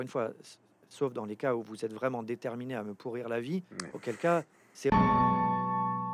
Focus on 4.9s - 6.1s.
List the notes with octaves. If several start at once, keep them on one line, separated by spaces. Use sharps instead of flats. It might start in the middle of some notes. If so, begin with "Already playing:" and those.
B2 F#3 G#3 A5 C#6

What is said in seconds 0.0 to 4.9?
une fois, sauf dans les cas où vous êtes vraiment déterminé à me pourrir la vie, auquel cas c'est